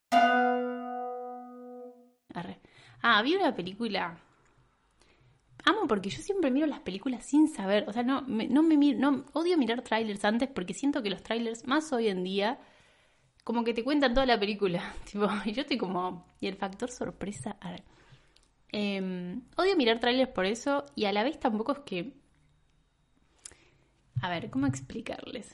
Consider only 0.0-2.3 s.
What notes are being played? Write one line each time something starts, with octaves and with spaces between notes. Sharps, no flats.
B3 F5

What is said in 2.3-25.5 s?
A Ah, vi una película. Amo porque yo siempre miro las películas sin saber. O sea, no me, no me no, odio mirar trailers antes porque siento que los trailers, más hoy en día, como que te cuentan toda la película. Tipo, y yo estoy como. Y el factor sorpresa. Em, odio mirar trailers por eso. Y a la vez tampoco es que a ver, ¿cómo explicarles?